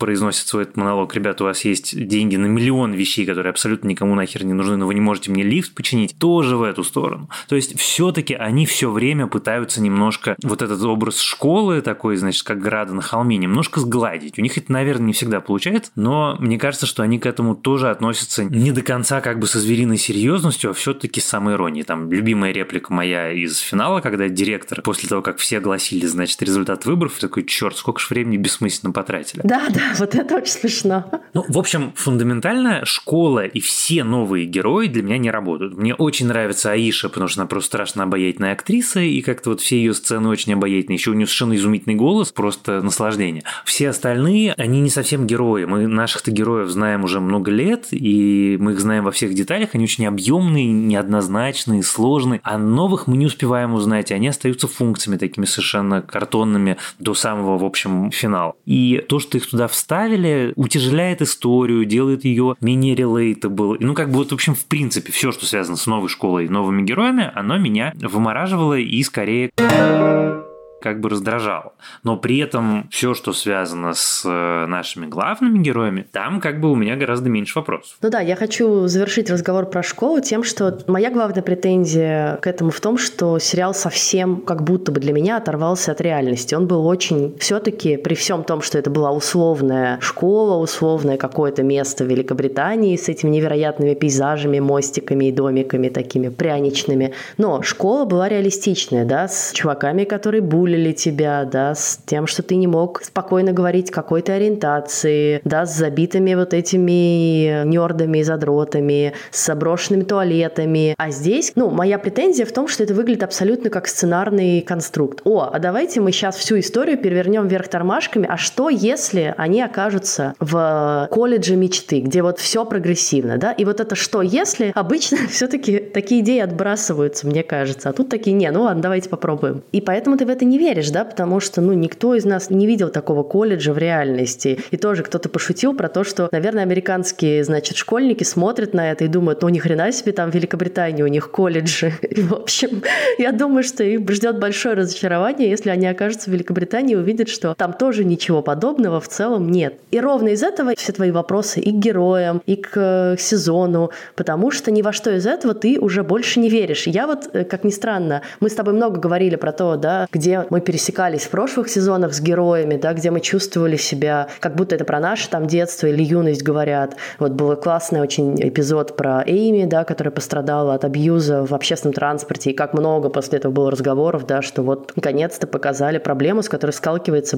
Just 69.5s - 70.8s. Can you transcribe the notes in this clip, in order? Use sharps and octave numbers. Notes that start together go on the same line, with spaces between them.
A#3
D#3 G3 D#5
C5
A#4
G4
G4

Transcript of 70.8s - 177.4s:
как бы раздражало. Но при этом все, что связано с э, нашими главными героями, там как бы у меня гораздо меньше вопросов. Ну да, я хочу завершить разговор про школу тем, что моя главная претензия к этому в том, что сериал совсем как будто бы для меня оторвался от реальности. Он был очень все-таки при всем том, что это была условная школа, условное какое-то место в Великобритании с этими невероятными пейзажами, мостиками и домиками такими пряничными. Но школа была реалистичная, да, с чуваками, которые булили тебя, да, с тем, что ты не мог спокойно говорить какой-то ориентации, да, с забитыми вот этими нердами и задротами, с заброшенными туалетами. А здесь, ну, моя претензия в том, что это выглядит абсолютно как сценарный конструкт. О, а давайте мы сейчас всю историю перевернем вверх тормашками, а что, если они окажутся в колледже мечты, где вот все прогрессивно, да? И вот это что, если обычно все-таки такие идеи отбрасываются, мне кажется, а тут такие, не, ну ладно, давайте попробуем. И поэтому ты в это не веришь, да, потому что, ну, никто из нас не видел такого колледжа в реальности. И тоже кто-то пошутил про то, что, наверное, американские, значит, школьники смотрят на это и думают, ну, ни хрена себе, там в Великобритании у них колледжи. И, в общем, я думаю, что их ждет большое разочарование, если они окажутся в Великобритании и увидят, что там тоже ничего подобного в целом нет. И ровно из этого все твои вопросы и к героям, и к э, сезону, потому что ни во что из этого ты уже больше не веришь. Я вот, э, как ни странно, мы с тобой много говорили про то, да, где мы пересекались в прошлых сезонах с героями, да, где мы чувствовали себя, как будто это про наше там детство или юность говорят. Вот был классный очень эпизод про Эйми, да, которая пострадала от абьюза в общественном транспорте, и как много после этого было разговоров, да, что вот наконец-то показали проблему, с которой сталкивается